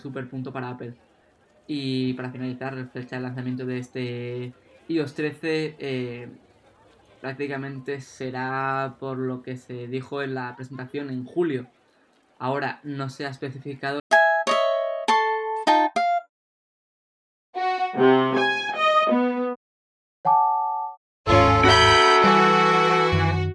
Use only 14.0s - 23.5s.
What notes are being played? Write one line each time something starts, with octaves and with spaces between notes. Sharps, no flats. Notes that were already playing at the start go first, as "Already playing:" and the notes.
E5 G#5
C#5 D#5 E5
A4 A5 C6 C#6
D#4 F4 G5 A5
F5
F#4
C3
G#5
D#5
B3
C#5 F#5 G#5 A5 D6
G1 D#2 G#2 C#4 F4 A4
F#4 E5 B5 G6
E3 G3 F#4
F#2 D#3